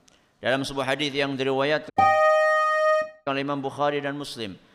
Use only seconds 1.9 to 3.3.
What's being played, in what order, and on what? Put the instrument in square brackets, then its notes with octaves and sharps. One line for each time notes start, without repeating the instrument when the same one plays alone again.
[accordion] D#5 [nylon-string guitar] G5